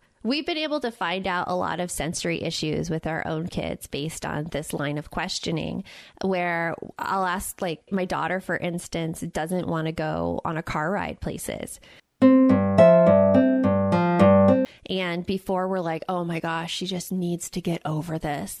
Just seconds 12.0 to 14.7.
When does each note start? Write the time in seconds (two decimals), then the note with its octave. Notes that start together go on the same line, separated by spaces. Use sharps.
12.22 C4
12.49 G2
12.78 F3 E5
13.07 G2
13.34 C4
13.64 G2
13.92 F3
14.19 G2
14.48 C4